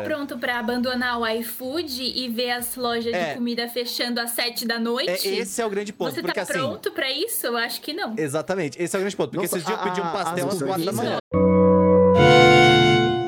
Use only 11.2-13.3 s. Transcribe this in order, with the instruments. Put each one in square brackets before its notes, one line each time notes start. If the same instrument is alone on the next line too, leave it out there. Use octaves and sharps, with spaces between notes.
[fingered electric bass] F#2 [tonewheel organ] D#4 C#5 [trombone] B4
[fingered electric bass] F1 D3 [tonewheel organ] B2 A3 [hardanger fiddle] F4 F#5